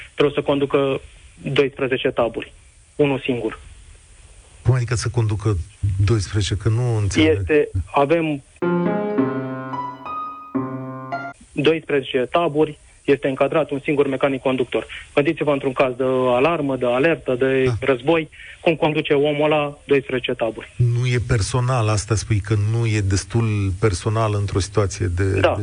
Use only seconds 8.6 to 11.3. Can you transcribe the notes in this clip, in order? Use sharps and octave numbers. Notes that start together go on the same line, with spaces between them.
F3
G#3
C3
B5
D#6
C3
F5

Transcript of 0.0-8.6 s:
trebuie să conducă 12 taburi. Unul singur. Cum adică să conducă 12? Că nu înțeleg. Este, avem